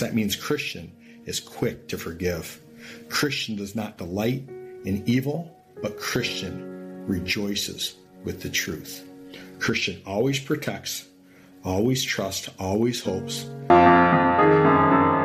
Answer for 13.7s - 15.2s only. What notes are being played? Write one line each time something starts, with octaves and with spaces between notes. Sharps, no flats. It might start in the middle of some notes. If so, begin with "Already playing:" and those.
Already playing: F2 F4
F2
F2
D#3 G#4
F#2
F#2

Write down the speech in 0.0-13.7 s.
That means Christian is quick to forgive. Christian does not delight in evil, but Christian rejoices with the truth. Christian always protects, always trusts, always hopes.